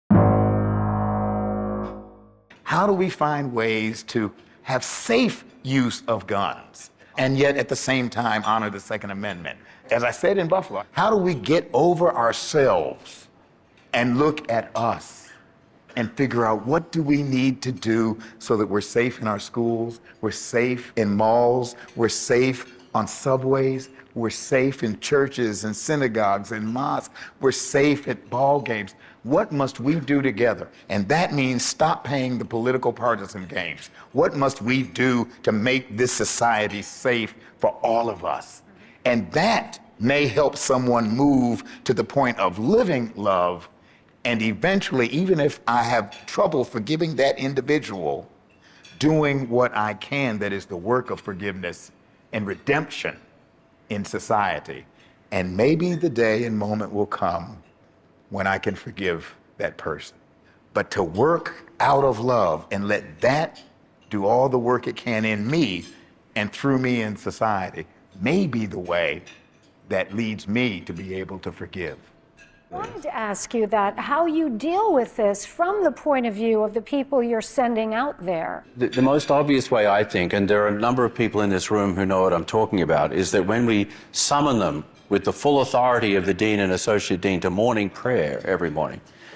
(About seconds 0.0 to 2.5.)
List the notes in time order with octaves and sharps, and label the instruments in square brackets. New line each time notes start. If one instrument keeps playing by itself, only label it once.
[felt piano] G#1 G#2